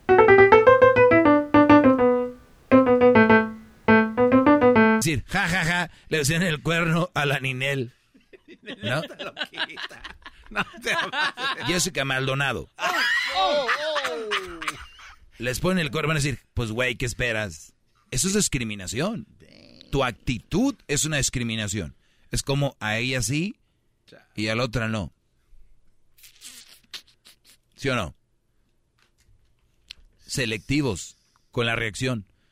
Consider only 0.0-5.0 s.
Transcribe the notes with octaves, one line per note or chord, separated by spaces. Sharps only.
F#4
A4
G4
G4
A4
C5
C5
B4
E4
D4
D4
D4
C4
B3
C4
B3
B3
A3
A3
A3
B3
C4
D4
B3
A3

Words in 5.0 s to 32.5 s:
decir, ja, ja, ja, le decían el cuerno a la Ninel. ¿No? Jessica Maldonado. Les ponen el cuerno, van a decir, pues güey, ¿qué esperas? Eso es discriminación. Tu actitud es una discriminación. Es como a ella sí y a la otra no. ¿Sí o no? Selectivos con la reacción.